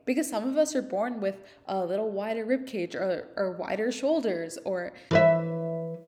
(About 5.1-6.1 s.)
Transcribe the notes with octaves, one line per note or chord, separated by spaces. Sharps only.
E3 B4 E5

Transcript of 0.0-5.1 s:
because some of us are born with a little wider rib cage or, or wider shoulders or,